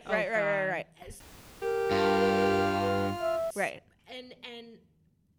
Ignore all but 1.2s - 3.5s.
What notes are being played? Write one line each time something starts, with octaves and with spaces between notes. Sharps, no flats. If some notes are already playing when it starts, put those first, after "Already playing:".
G4 A#4
G2 F4 F6
B4
E5